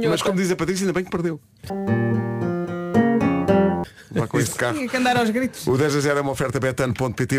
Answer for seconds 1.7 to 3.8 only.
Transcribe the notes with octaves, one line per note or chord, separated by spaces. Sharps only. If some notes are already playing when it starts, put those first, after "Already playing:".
Already playing: G3
A#2
A#2
F3
F3
C#3 A#3
F2 C#4
F2 G3